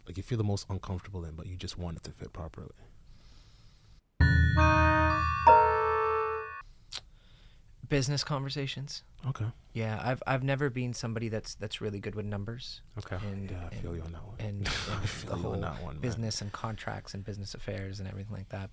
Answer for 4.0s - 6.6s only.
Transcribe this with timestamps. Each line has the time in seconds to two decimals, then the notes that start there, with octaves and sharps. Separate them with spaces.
4.21 D#1 E2 C#3 F#6 A6 A#6
4.57 D#4 C#6 G6 D#7
5.10 D6
5.47 A4 B4 D#5 A#5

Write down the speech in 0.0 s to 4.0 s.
like you feel the most uncomfortable in, but you just want it to fit properly.